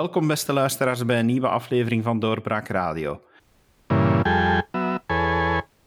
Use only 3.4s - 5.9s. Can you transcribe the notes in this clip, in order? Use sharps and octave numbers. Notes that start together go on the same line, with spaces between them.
G2 A#2 C#3 E3
F2 G3 G#4 A4 G5 G#5
F#3 B3 E5
E2 G#4 A4 B4 C#5 G#5